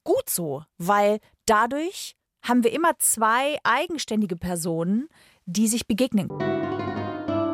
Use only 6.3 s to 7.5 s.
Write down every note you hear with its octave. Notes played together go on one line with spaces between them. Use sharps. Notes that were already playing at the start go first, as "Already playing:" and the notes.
Already playing: D3 G3 B3
E4 F#4
F4
F#4
F4
F#4
D#4 F4
D4 E4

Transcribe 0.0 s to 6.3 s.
gut so, weil dadurch haben wir immer zwei eigenständige Personen, die sich begegnen